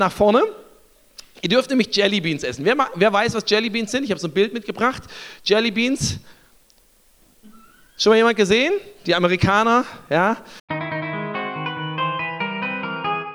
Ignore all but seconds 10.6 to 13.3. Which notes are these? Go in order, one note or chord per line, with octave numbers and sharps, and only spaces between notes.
D#3 D#4
E4
D#3 D#4
E4
G#3
C4 F#4
D#3
B4
D#3
E3 C5
E3 B4
G3 A#4
C4 B4
E3 A#4
E3 G#4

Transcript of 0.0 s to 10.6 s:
nach vorne. Ihr dürft nämlich Jelly Beans essen. Wer, wer weiß, was Jelly Beans sind? Ich habe so ein Bild mitgebracht. Jelly Beans. Schon mal jemand gesehen? Die Amerikaner, ja,